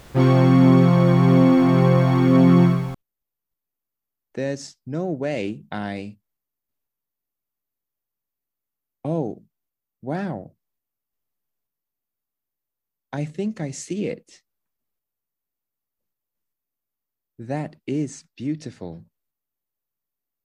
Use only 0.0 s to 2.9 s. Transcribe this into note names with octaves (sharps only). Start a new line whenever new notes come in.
C3 F3 C4 C#6